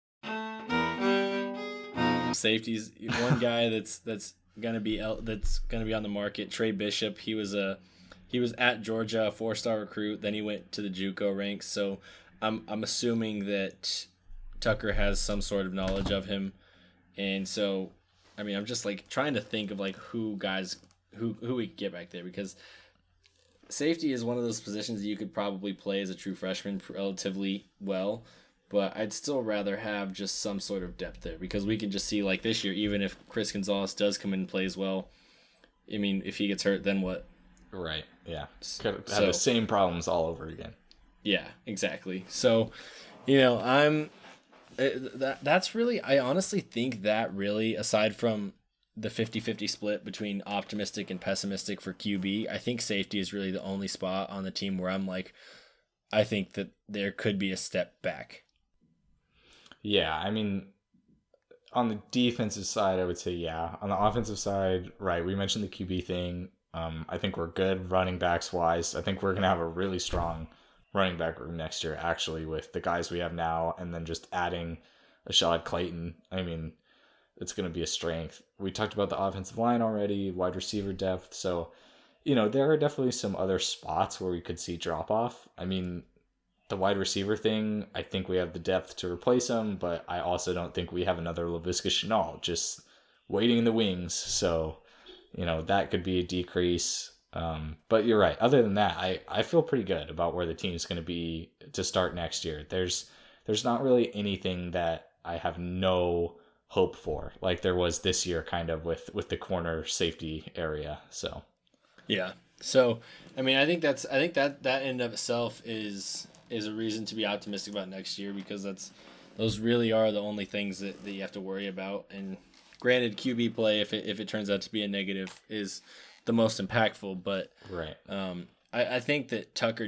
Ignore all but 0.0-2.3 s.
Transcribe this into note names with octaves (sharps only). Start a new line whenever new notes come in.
A3
E2 B3 A#4
G3 B3 G4
G#4
F2 B2 D#4